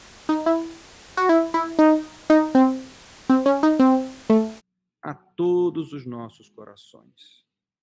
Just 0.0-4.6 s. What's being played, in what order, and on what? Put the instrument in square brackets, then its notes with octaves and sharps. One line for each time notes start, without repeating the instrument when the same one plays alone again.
[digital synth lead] D#4
E4
F#4
E4
E4
D#4
D#4
C4
C4
C#4
D#4
C4
A3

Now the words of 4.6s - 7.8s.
a todos os nossos corações.